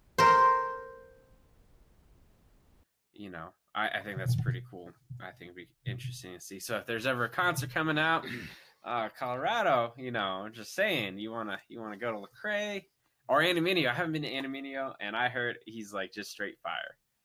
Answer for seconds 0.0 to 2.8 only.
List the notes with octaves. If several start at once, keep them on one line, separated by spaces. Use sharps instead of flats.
A#4 C5